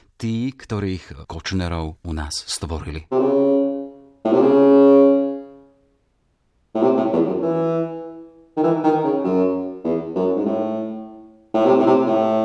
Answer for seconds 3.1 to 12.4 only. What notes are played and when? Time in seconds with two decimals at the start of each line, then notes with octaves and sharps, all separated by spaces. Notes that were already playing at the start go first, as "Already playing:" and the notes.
3.11 C3
3.19 C#3
4.25 A2
4.33 C3
4.40 C#3
6.75 A2
6.83 C3
6.97 A2
7.13 E2
7.28 F#2
7.42 E3
8.57 D#3
8.64 E3
8.84 D#3
9.04 C#3
9.24 F#2
9.84 E2
10.15 F#2
10.36 G#2
10.46 A2
11.54 A2
11.66 C3
11.79 A2
11.86 C3
12.06 A2